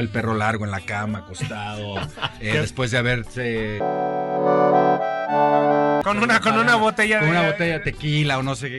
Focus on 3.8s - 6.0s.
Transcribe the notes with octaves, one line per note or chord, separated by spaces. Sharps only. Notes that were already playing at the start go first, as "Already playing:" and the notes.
Already playing: D3 F#3 B3 E5 G5
D5 F#5
E5 G5
E5 G5
D3 A3 D4 F#5 A5
E5
F#5
E5 G5